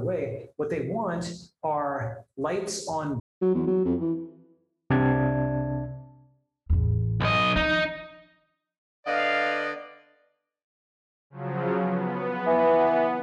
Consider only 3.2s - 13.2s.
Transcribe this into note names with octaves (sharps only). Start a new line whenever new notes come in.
F#3
E2
F#3
F2
E3
C2 C3 D4 D5 A5 G#6
A1 E2
B1 D#5
D#3 F3 D#4
D3 B3 D5 D#5 F5
C#3 F3 F#3
B3
E3 B3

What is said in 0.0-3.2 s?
way. What they want are lights on